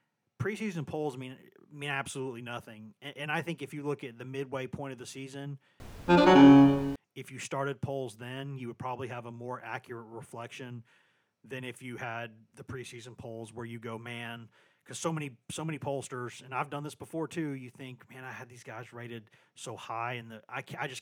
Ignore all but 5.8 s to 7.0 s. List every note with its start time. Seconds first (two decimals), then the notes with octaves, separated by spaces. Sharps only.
6.08 F3
6.17 D4
6.26 F#3
6.35 C#3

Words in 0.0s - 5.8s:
preseason polls mean mean absolutely nothing. And, and, I think if you look at the midway point of the season,